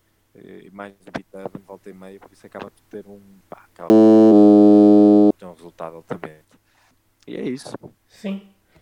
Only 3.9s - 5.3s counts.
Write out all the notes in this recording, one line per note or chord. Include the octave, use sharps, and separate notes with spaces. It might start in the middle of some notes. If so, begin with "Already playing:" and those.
Already playing: A2
G#2